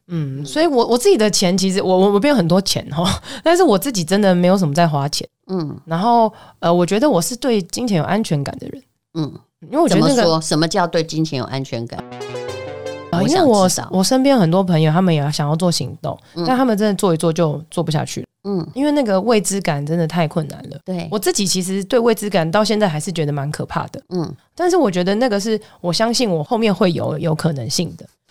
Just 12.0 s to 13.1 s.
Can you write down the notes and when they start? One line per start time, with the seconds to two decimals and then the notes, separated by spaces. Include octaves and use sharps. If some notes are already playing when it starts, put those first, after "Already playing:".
Already playing: B2
12.11 B2
12.20 G#4
12.29 B2
12.34 B4
12.48 G2 C5
12.67 D3
12.85 D3 C5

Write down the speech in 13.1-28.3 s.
呃、因为我我身边很多朋友，他们也想要做行动，嗯、但他们真的做一做就做不下去。嗯，因为那个未知感真的太困难了。对，我自己其实对未知感到现在还是觉得蛮可怕的。嗯，但是我觉得那个是我相信我后面会有有可能性的。